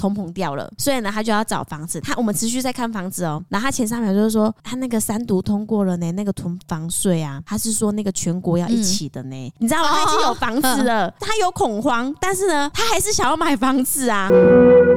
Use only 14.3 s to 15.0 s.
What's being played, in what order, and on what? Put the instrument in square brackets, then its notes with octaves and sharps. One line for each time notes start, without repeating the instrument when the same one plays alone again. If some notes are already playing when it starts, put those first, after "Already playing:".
Already playing: [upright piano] F#3 [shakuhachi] B4
[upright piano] E2
B3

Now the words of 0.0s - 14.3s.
通膨掉了，所以呢，他就要找房子。他我们持续在看房子哦。然后他前三秒就是说，他那个三读通过了呢，那个囤房税啊，他是说那个全国要一起的呢。嗯、你知道吗？他已经有房子了，哦、 他有恐慌，但是呢，他还是想要买房子啊。